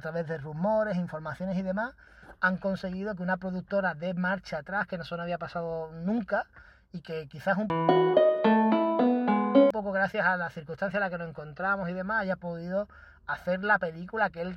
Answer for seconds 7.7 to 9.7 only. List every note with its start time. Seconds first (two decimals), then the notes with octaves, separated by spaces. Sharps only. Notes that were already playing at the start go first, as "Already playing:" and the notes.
Already playing: E3
7.89 F#4
8.17 D#5
8.44 A3
8.72 E4
8.99 B3
9.28 G#3
9.55 C#4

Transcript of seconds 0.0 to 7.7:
través de rumores, informaciones y demás, han conseguido que una productora de marcha atrás, que no eso no había pasado nunca, y que quizás un